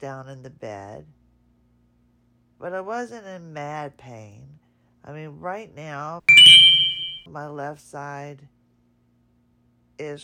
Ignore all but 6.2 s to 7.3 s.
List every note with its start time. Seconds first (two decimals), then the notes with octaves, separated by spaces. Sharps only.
6.29 D7
6.37 F#7
6.46 G7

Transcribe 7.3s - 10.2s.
my left side is